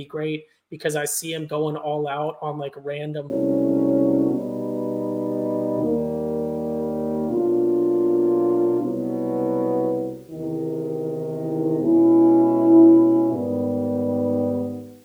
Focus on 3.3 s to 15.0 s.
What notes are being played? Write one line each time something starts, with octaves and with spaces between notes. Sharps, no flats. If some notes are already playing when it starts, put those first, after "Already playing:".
Already playing: C2 B2 F#3 A3 C#4
B2 G3 B3 D#4
D#2 D#3 G3 A#3
B2 F#3 A#3 D4 F4
C2 B2 F#3 B3
E2 C3 D#3
B2 G#3 C#4 E4
G#2 D#3 G3 B3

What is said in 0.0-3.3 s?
great because I see him going all out on like random